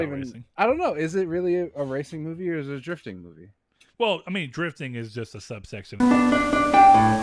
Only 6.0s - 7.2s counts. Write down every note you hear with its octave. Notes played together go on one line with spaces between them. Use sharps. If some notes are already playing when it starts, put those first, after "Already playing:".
Already playing: B3
D4
D4
D4
D4 G5
A2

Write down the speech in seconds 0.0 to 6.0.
even. racing. I don't know. Is it really a, a racing movie or is it a drifting movie? Well, I mean, drifting is just a subsection